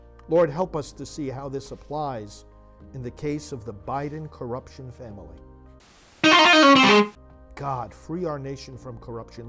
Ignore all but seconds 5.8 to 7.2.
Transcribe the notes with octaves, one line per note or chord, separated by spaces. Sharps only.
D#4
F4
D#4
F4
D#4
C#4
C4
G3
G#3